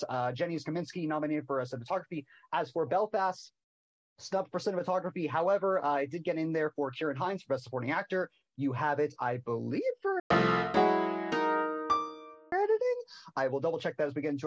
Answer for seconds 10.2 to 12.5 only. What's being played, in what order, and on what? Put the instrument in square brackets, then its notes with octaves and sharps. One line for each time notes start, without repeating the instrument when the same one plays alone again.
[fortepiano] C2 F3 A3
[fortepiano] F#3 G#3 F#4 [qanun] E4
[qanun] D#4 A#4
[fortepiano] D6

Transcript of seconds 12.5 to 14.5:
editing. I will double check that as we get into